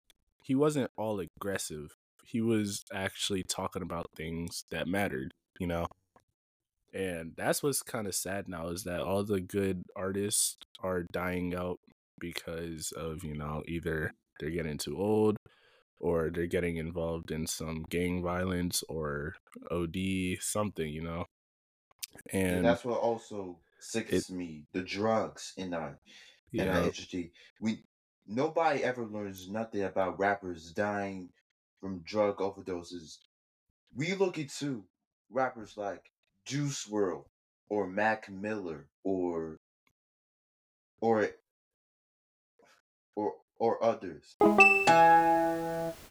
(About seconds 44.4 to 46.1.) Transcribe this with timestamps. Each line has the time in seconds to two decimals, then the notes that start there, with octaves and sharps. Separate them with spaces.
44.41 G#3 E4 G#4
44.58 G4 E7
44.87 E3 G#5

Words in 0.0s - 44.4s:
he wasn't all aggressive. He was actually talking about things that mattered, you know. And that's what's kind of sad now is that all the good artists are dying out because of, you know, either they're getting too old or they're getting involved in some gang violence or OD something, you know. and And that's what also it sickens me: the drugs in our in our yeah, industry. We nobody ever learns nothing about rappers dying from drug overdoses. We look into rappers like Juice WRLD or Mac Miller or or or or others.